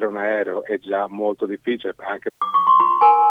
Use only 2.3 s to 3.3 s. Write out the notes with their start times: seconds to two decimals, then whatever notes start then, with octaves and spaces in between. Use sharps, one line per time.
2.41 D6
2.54 C#6
2.67 C6
2.80 F4 B5
3.01 A#4 G#5